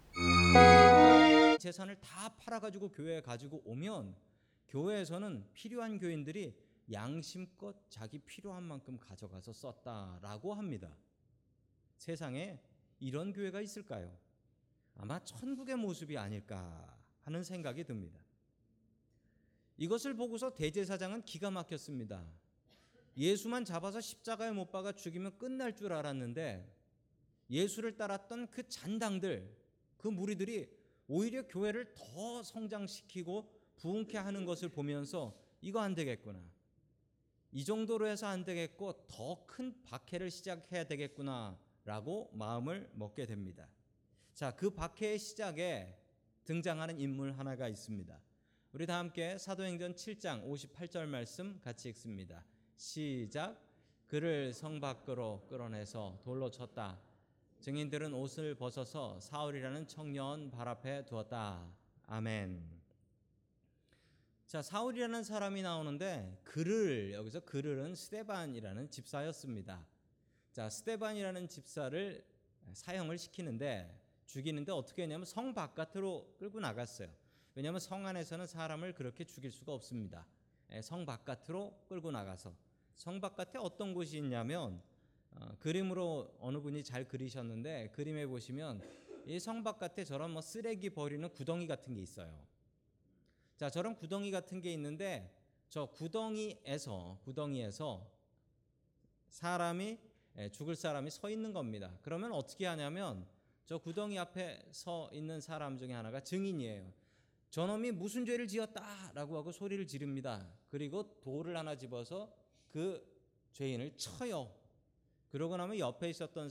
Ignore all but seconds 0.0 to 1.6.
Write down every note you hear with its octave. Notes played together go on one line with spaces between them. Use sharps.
F2 D#6 C#7
B3 G#4
D#4 A#4 F5